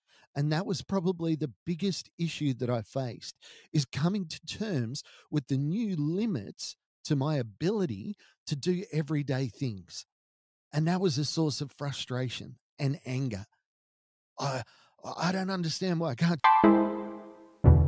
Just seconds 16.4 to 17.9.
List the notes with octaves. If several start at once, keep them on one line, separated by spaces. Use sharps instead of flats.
G5 A5 B5 C6 D6
G#3 E4 A#4 C5
E2 B2 D3